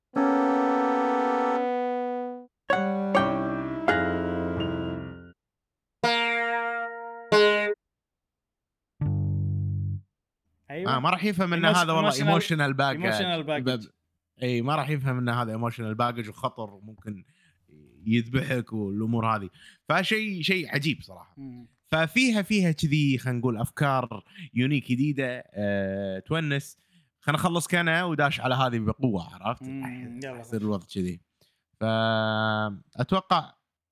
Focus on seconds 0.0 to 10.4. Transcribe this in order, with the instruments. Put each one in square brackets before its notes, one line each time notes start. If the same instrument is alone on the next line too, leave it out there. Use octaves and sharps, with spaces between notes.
[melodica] A#3 G4 A4 [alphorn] B3 [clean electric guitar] C#4
[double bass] G3 [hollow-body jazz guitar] C#5 F#5
[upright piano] C2 C#4 D6 [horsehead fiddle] D#4 E4 [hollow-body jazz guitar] C#5 G5
[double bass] F2 [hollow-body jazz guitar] G#4 F5 [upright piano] F6 F#6 A#6
[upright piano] C2 F7
[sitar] A#3
G#3
[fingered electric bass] G2 D3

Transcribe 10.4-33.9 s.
أيوه آه ما راح يفهم إن هذا والله emotional baggage emotional baggage. إي ما راح يفهم إن هذا emotional baggage وخطر وممكن يذبحك والأمور هذه فشيء شيء عجيب صراحة مم. ففيها فيها كذي خلينا نقول أفكار unique جديدة أه تونس. خلينا نخلص Kena وداش على هذه بقوة عرفت؟ يصير الوضع كذي. فاتوقع